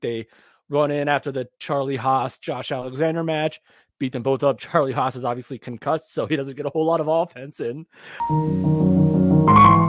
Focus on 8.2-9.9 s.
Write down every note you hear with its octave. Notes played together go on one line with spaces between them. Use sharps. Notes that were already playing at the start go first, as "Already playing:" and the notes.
Already playing: A#5
D#3
F#2
D#3
F#2
D#3
F#2
D#3
G#2 C6
C#6
E3 C6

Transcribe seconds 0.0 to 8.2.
They run in after the Charlie Haas Josh Alexander match, beat them both up. Charlie Haas is obviously concussed, so he doesn't get a whole lot of offense in.